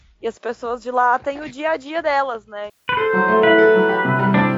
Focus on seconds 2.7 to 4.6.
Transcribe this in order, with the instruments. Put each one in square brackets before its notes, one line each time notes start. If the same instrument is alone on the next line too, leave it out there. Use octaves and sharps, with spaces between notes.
[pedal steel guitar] B4
[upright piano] A4 [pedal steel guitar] C5
[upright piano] F#3
A3
[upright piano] E4 [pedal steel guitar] B4
[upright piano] A4
F#3
G4
C3
G3
[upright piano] C4 [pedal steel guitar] D4